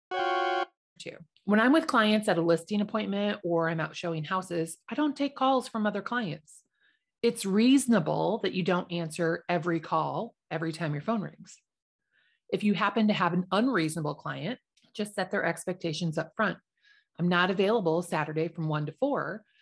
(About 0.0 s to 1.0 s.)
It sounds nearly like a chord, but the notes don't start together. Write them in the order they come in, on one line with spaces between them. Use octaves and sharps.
F#4 C#5 G5 F4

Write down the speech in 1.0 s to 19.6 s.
two. When I'm with clients at a listing appointment or I'm out showing houses, I don't take calls from other clients. It's reasonable that you don't answer every call every time your phone rings. If you happen to have an unreasonable client, just set their expectations up front. I'm not available Saturday from one to four,